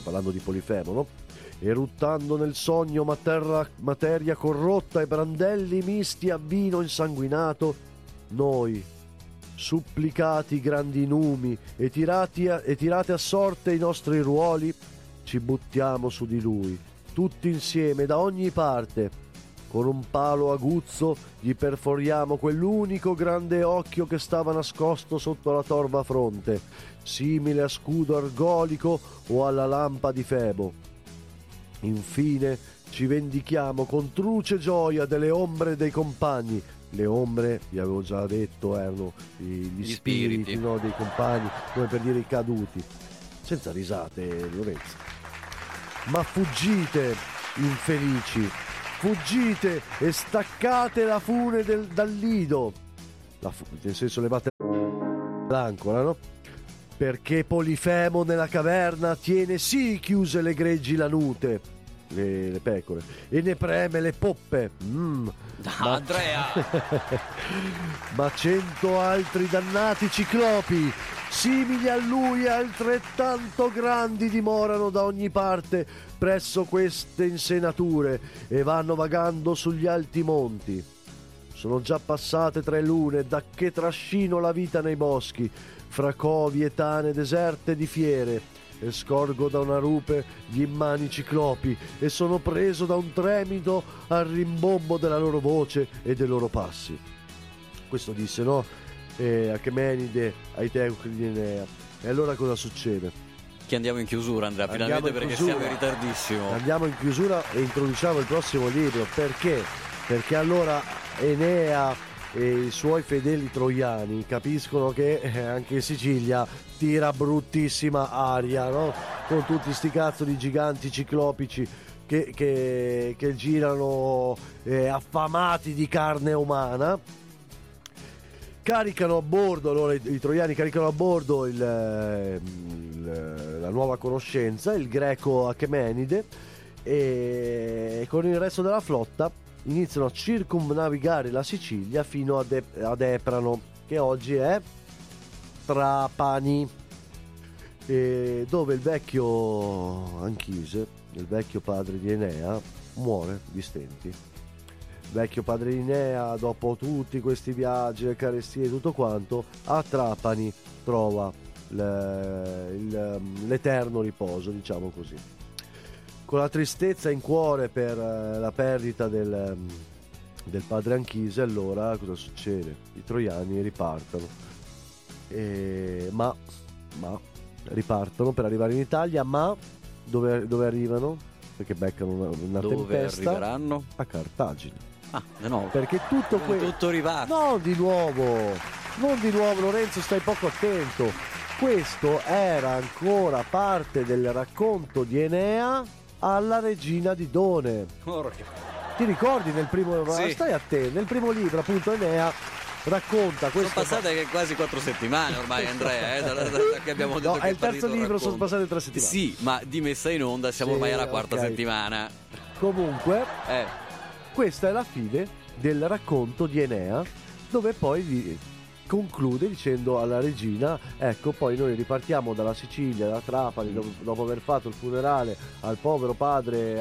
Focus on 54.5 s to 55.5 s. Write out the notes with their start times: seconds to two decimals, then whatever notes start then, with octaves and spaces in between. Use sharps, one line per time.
54.60 G#2 D3
55.01 G#3 C4 D#4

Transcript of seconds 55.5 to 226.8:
l'ancora, no? Perché Polifemo nella caverna tiene sì chiuse le greggi lanute, le, le pecore, e ne preme le poppe. Mm. Ah, Andrea! Ma cento altri dannati ciclopi, simili a lui e altrettanto grandi, dimorano da ogni parte presso queste insenature e vanno vagando sugli alti monti. Sono già passate tre lune da che trascino la vita nei boschi, fra covi e tane deserte di fiere, e scorgo da una rupe gli immani ciclopi e sono preso da un tremito al rimbombo della loro voce e dei loro passi. Questo disse, no? Eh, Achemenide ai Teucri di Enea. E allora cosa succede? Che andiamo in chiusura, Andrea, finalmente in perché chiusura. siamo in ritardissimo. Andiamo in chiusura e introduciamo il prossimo libro. Perché? Perché allora Enea e i suoi fedeli troiani capiscono che eh, anche in Sicilia tira bruttissima aria, no? Con tutti sti cazzo di giganti ciclopici che, che- che girano eh, affamati di carne umana. Caricano a bordo, allora i, i troiani caricano a bordo il, il- la nuova conoscenza, il greco Achemenide, e con il resto della flotta iniziano a circumnavigare la Sicilia fino ad, E- ad Eprano, che oggi è Trapani, e dove il vecchio Anchise, il vecchio padre di Enea, muore di stenti. Vecchio padre di Enea, dopo tutti questi viaggi, le carestie e tutto quanto, a Trapani trova il- l'eterno riposo, diciamo così. Con la tristezza in cuore per eh, la perdita del, del padre Anchise, allora cosa succede? I troiani ripartono. E- ma, ma ripartono per arrivare in Italia, ma dove, dove arrivano? Perché beccano una, una Dove tempesta arriveranno? a Cartagine. Ah, di nuovo. Perché tutto questo... Tutto riparto. No, di nuovo, non di nuovo Lorenzo, stai poco attento. Questo era ancora parte del racconto di Enea alla regina di Done. Porca. Ti ricordi nel primo Sì. stai a te, nel primo libro appunto Enea racconta Sono questo passate quasi quattro settimane ormai, Andrea, eh, da, da- da- che abbiamo detto No, che è il terzo libro, sono racconto. passate tre settimane. Sì, ma di messa in onda siamo Sì, ormai alla quarta ok. settimana. Comunque, Eh, questa è la fine del racconto di Enea, dove poi vi- conclude dicendo alla regina, ecco poi noi ripartiamo dalla Sicilia, da Trapani, dopo, dopo aver fatto il funerale al povero padre